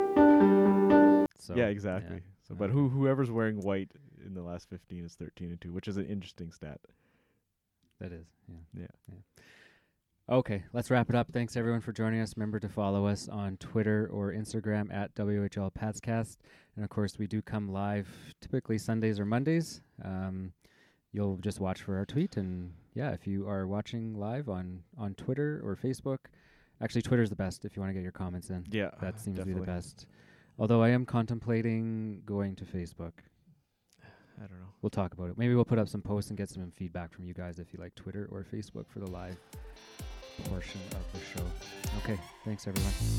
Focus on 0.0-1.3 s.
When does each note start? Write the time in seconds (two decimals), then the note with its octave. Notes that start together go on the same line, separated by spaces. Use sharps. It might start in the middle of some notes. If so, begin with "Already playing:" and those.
Already playing: G4
0.16 D4
0.40 G3
0.66 G3
0.90 D4